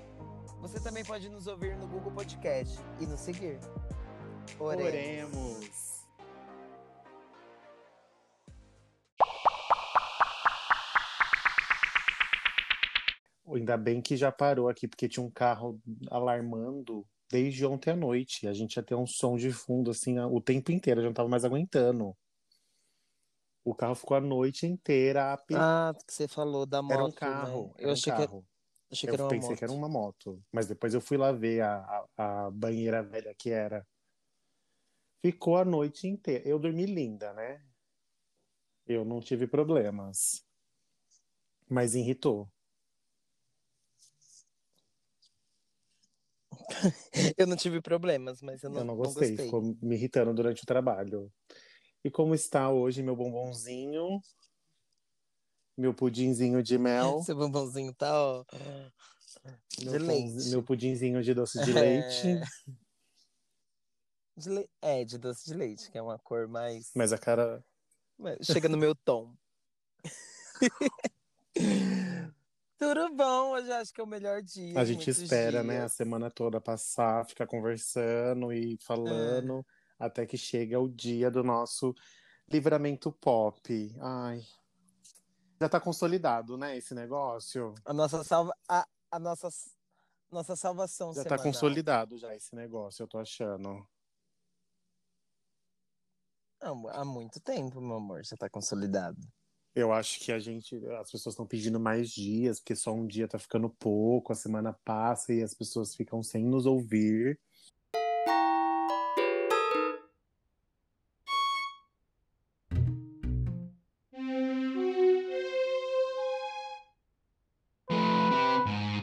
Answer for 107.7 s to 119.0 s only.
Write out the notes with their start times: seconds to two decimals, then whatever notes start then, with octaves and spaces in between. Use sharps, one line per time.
107.94 A4 F5
108.26 E4 G5 A#5 C#6 A#6
108.89 D5 B5
109.17 F4 G4 G#4 B4 C#5
109.50 A4 A#4 A5 D#6 E6 G#6
109.71 D#4 B4
111.28 C#6
112.71 F2 B2
112.85 D3 D#4
113.23 B1
113.46 F3
114.12 C4
114.73 F#4
115.26 C5
116.15 G#5
117.90 F3 A3 B4
118.31 C4 G4
118.66 G#2